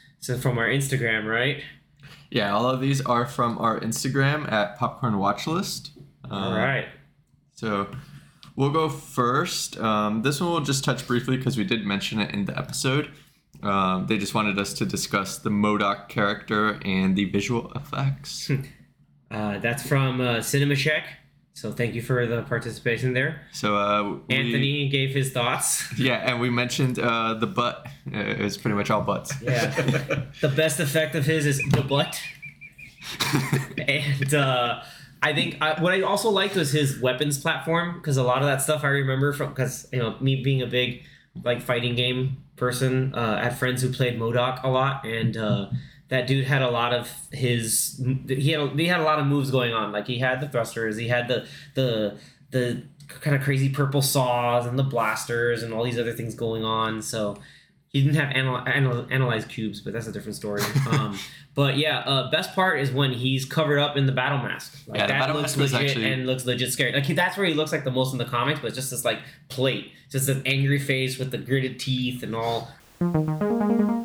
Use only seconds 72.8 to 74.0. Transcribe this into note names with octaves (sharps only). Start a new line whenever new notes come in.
F3
D#3
D#3
G#3
A#3
G#3
A#3
G#3
A#3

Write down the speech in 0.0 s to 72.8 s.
so from our Instagram, right? Yeah, all of these are from our Instagram at Popcorn Watchlist. Uh, All right. So we'll go first. Um, this one we'll just touch briefly because we did mention it in the episode. Um, they just wanted us to discuss the MODOK character and the visual effects. Uh, that's from uh, Cinema Check. So thank you for the participation there. so uh, we- Anthony gave his thoughts. yeah, and we mentioned uh, the butt. Uh, It was pretty much all butts. Yeah. the best effect of his is the butt. and uh, I think I, what I also liked was his weapons platform because a lot of that stuff I remember from because you know me being a big like fighting game person, uh, I had friends who played MODOK a lot, and uh, that dude had a lot of his he had he had a lot of moves going on. Like he had the thrusters, he had the the the kind of crazy purple saws and the blasters and all these other things going on. So he didn't have anal- anal- analyzed cubes, but that's a different story. Um, but yeah, uh, best part is when he's covered up in the battle mask. Like Yeah, the that battle looks mask legit actually- and looks legit scary. Like he, that's where he looks like the most in the comics, but it's just this like plate, just this angry face with the gritted teeth and all.